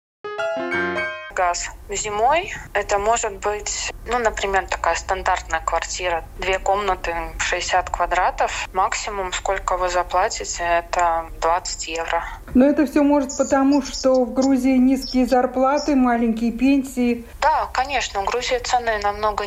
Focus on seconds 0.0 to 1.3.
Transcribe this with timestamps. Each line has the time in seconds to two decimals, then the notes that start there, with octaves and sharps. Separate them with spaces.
0.24 G#4
0.38 E5 G#5 F6
0.56 C4 F4
0.71 F#2 F4 G6 C#7
0.96 D#5 C6 G6 C#7